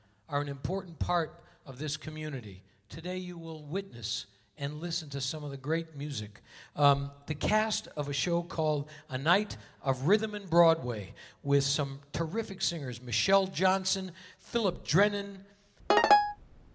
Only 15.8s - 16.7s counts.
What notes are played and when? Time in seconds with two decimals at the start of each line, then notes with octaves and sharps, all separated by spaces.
15.90 G#4
15.97 A#5
16.04 A5
16.11 G#5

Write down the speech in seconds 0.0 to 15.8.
are an important part of this community. Today, you will witness and listen to some of the great music. Um, the cast of a show called A Night of Rhythm and Broadway with some terrific singers Michelle Johnson, Philip Drennan,